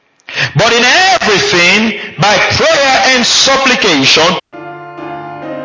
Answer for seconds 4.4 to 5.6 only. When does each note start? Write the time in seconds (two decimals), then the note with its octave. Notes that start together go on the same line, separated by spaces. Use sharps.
4.53 D3 D4 F4
4.97 D2 D4 F4
5.42 C4 D#4